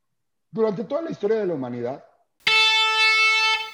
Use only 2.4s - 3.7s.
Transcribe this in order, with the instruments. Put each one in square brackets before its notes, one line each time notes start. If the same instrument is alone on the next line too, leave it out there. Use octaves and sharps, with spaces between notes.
[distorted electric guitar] A4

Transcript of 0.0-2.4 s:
Durante toda la historia de la humanidad,